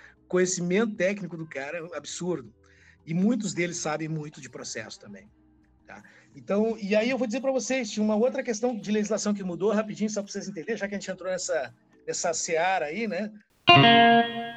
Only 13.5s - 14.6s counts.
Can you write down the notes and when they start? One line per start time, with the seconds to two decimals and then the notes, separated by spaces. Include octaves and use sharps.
13.69 F4
13.76 C#3
13.83 A#3